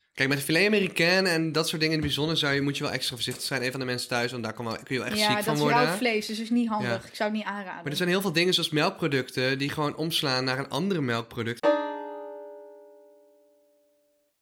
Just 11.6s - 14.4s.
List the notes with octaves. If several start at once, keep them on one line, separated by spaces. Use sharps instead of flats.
D4 D#4 G#4 D5